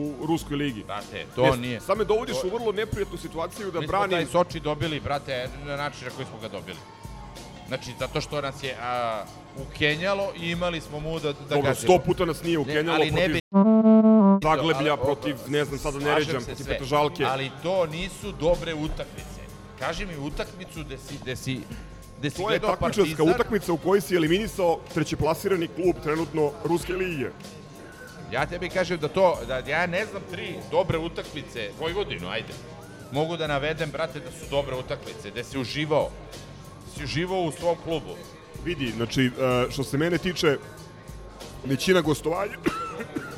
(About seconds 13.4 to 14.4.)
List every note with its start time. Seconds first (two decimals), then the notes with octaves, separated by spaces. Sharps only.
13.54 G3
13.64 A3
13.83 A3
14.03 A3
14.21 G3